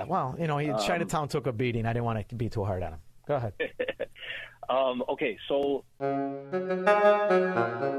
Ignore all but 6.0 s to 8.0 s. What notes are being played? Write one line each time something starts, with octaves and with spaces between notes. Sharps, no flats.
C#3
F#3
F#3
G#3
G#3
F#3
A#2
C#3